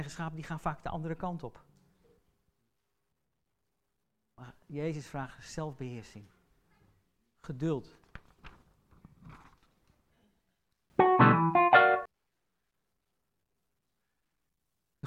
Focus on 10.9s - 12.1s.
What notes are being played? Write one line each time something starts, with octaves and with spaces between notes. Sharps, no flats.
F#4
B2 D3 E3 G3 A3
E3
F4
F#4 A#4 D5 F5 F#5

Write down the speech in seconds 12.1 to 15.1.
De